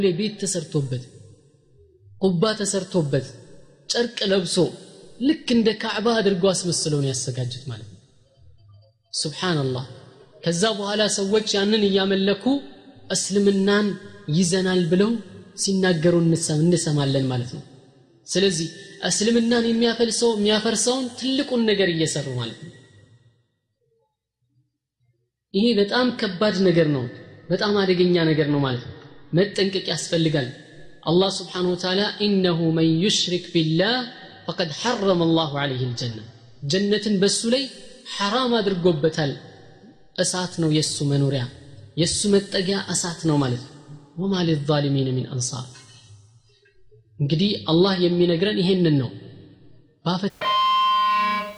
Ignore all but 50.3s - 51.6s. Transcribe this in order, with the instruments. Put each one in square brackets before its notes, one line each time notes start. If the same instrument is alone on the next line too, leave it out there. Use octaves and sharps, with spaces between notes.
[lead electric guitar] D#5 C6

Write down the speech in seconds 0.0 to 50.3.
ላይ ቤት ተሰርቶበት ቁባ ተሰርቶበት ጨርቅ ለብሶ ልክ እንደ ካዕባ አድርገው አስመስለው ነው ያዘጋጁት ማለት ነው። ሱብሓንላህ ከዛ በኋላ ሰዎች ያንን እያመለኩ እስልምናን ይዘናል ብለው ሲናገሩ እንሰማለን ማለት ነው። ስለዚህ እስልምናን የሚያፈልሰው የሚያፈርሰውን ትልቁን ነገር እየሰሩ ማለት ነው ይሄ በጣም ከባድ ነገር ነው። በጣም አደገኛ ነገር ነው ማለት ነው። መጠንቀቅ ያስፈልጋል። አላህ ስብሓን ወተዓላ ኢነሁ መን ዩሽሪክ ቢላህ ፈቀድ ሐረመ አላሁ ዓለይህ ልጀና። ጀነትን በሱ ላይ ሐራም አድርጎበታል። እሳት ነው የእሱ መኖሪያ። የእሱ መጠጊያ እሳት ነው ማለት ነው። ወማ ሊዛሊሚን ሚን አንሳር። እንግዲህ አላህ የሚነግረን ይሄንን ነው። በአፈ